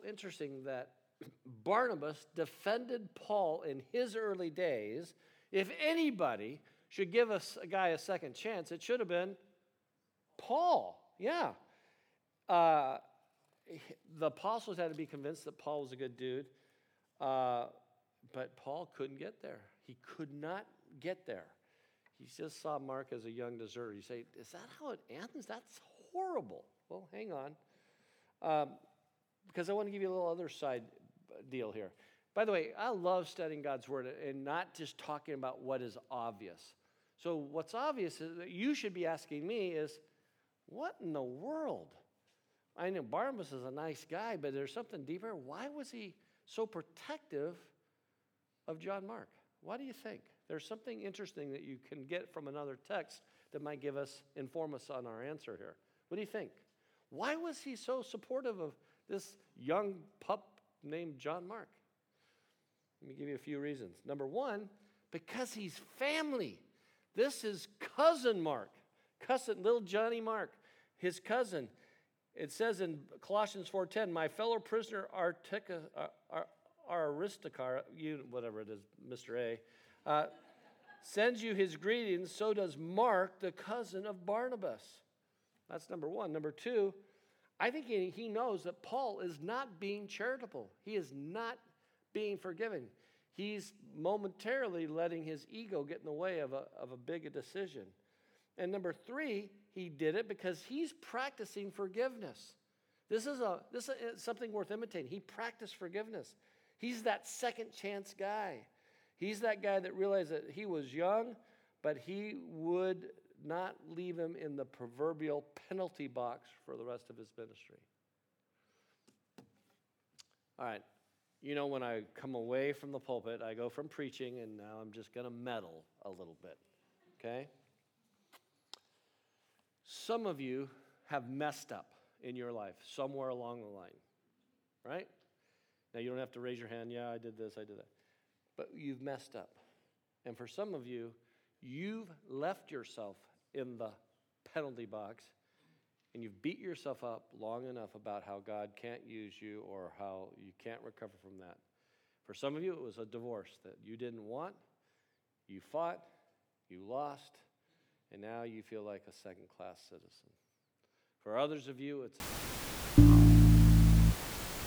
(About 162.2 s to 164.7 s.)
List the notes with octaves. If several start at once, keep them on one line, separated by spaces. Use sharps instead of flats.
A1 A2 D4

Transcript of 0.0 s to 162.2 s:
interesting that Barnabas defended Paul in his early days. If anybody should give a guy a second chance, it should have been Paul. Yeah. Uh, the apostles had to be convinced that Paul was a good dude, uh, but Paul couldn't get there. He could not get there. He just saw Mark as a young deserter. You say, Is that how it ends? That's horrible. Well, hang on. Um, because I want to give you a little other side deal here. By the way, I love studying God's word and not just talking about what is obvious. So, what's obvious is that you should be asking me is, what in the world? I know Barnabas is a nice guy, but there's something deeper. Why was he so protective of John Mark? Why do you think? There's something interesting that you can get from another text that might give us, inform us on our answer here. What do you think? Why was he so supportive of this young pup named John Mark? Let me give you a few reasons. Number one, because he's family. This is cousin Mark, cousin, little Johnny Mark, his cousin. It says in Colossians 4:10, "My fellow prisoner Artica, uh, Aristarchus, you whatever it is, Mr. A, uh, sends you his greetings. So does Mark, the cousin of Barnabas." That's number one. Number two, I think he, he knows that Paul is not being charitable. He is not being forgiving. He's momentarily letting his ego get in the way of a, of a big decision. And number three, he did it because he's practicing forgiveness. This is, a, this is something worth imitating. He practiced forgiveness. He's that second chance guy. He's that guy that realized that he was young, but he would not leave him in the proverbial penalty box for the rest of his ministry. All right, you know, when I come away from the pulpit, I go from preaching, and now I'm just going to meddle a little bit, okay? Some of you have messed up in your life somewhere along the line, right? Now, you don't have to raise your hand, yeah, I did this, I did that. But you've messed up. And for some of you, you've left yourself in the penalty box and you've beat yourself up long enough about how God can't use you or how you can't recover from that. For some of you, it was a divorce that you didn't want, you fought, you lost, and now you feel like a second class citizen. For others of you, it's